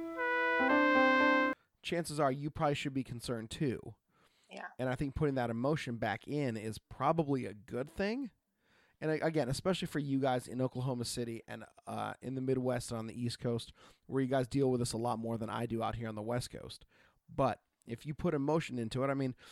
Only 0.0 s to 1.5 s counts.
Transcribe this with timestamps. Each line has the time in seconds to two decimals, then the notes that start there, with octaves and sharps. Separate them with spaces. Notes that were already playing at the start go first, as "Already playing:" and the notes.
Already playing: E4
0.18 B4
0.59 C4
0.69 D4 C5
0.95 C4
1.20 D4